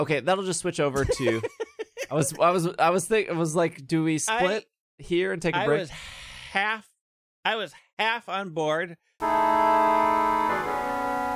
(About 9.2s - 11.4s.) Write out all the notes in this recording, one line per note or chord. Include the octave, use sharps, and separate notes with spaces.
A3 D#4 E4 G#4 A4
E2 B2 G#4 B4 D5 C6
B3 C#4